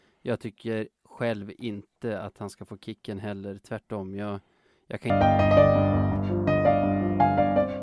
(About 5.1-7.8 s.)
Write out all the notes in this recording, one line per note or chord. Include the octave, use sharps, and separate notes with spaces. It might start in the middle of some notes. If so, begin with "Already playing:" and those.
Already playing: G1 G2 D3 D5 D#5 F5
G1 D#5 G5
G1 D#5
D#5
D3 D5
G2
G1
G2
F3
D3 D#5
G2 D5 F5
G2
F3
D3 F5 G#5
G2 D5 F5
C4 D5